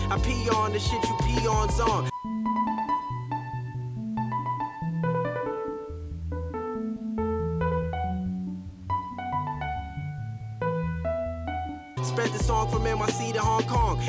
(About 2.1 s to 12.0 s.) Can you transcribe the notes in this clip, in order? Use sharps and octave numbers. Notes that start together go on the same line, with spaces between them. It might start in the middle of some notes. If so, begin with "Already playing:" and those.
Already playing: B5
A3
B3 B5
B5
D4 A5
A5
D4 B5
B2
D4 A5
B2
B2
A3
B2 A5
B5
D4
B5
D4 A5
E3
B2 B4
B4
D4 D5
B4
D4 A4
D4
E2
E2
D4 B4
B3 A4
A3
A3
E2 A4
E3
E2 B4
B4
E2
F#5
F#3
F#2
D4
F#2
F#2 B5
B3
F#5
D3 B5
A5
D2
F#5
F#2
D3
A2
A2
E3 B4
E2
B3 E5
E2
D4 F#5
D4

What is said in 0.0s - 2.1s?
I pee on the shit you peons on.